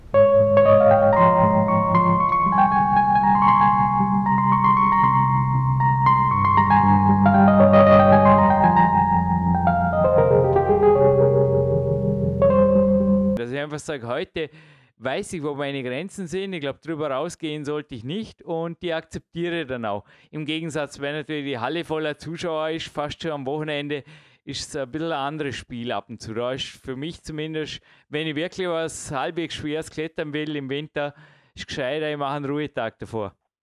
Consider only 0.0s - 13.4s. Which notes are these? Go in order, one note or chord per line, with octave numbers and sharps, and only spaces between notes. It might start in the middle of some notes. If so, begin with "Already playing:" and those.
G#2 C#5
G#2
C#5
G#2 D#5
F5
G#2 G5
A#5
F3 C6
G#2
G#2 C#6
F3 C6
C2 C#6
C#6
G3
G#5
G5
C2 G#5
C2 G#5
G#5
G3 A#5
C6
C#6
C2 C6
G#5
C2
G3
C3 A#5
C6
C2 C#6
C6
C2 C#6
A#5
C3 C6
C2
C2
C2 A#5
C2 C6
G2 C#6
C6
G3 A#5
G#5
G2
G3
F5
G3 G5
D#5
G2 C#5
D#5
C#5
G2 D#5
G5
G3 G#5
C6
F2 A#5
G5
F3 G#5
A#5
F2
F2
F2
G5
F2 F5
F2 D#5
C5
C3 A#4
G#4
F2 G4
G4
G3 G#4
G#4
C3 C#5
C3 A#4
F2
D#3
G3
F2
C#5
G3 C5
G3
G3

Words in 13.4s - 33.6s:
Dass ich einfach sage, heute weiß ich, wo meine Grenzen sind. Ich glaube, drüber rausgehen sollte ich nicht und die akzeptiere dann auch. Im Gegensatz, wenn natürlich die Halle voller Zuschauer ist, fast schon am Wochenende, ist es ein bisschen ein anderes Spiel ab und zu. Da ist für mich zumindest, wenn ich wirklich was halbwegs schweres klettern will im Winter, ist gescheiter, ich mache einen Ruhetag davor.